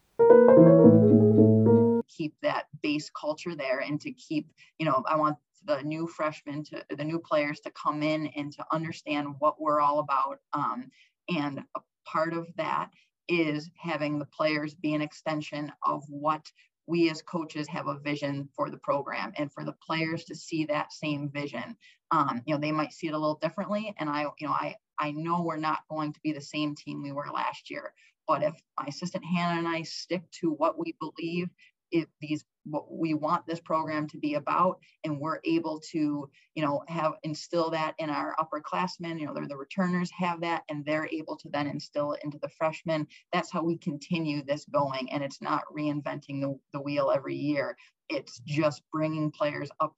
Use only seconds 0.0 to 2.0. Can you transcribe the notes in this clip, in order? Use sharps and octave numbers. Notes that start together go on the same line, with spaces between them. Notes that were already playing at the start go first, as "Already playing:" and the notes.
A#4
A#3 B4
C5
E3
C#5
A#4
A2 B4
G#4
A2
G#4
G#4
A2 A4
A#3